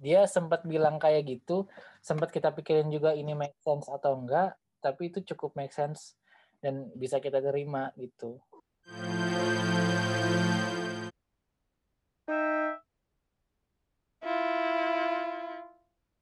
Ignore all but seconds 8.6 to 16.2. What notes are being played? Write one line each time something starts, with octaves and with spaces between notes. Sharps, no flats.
A2 F3 G6
D#4 E5 G5
E4 F4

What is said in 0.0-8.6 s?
Dia sempat bilang kayak gitu, sempat kita pikirin juga ini make sense atau enggak, tapi itu cukup make sense dan bisa kita terima gitu.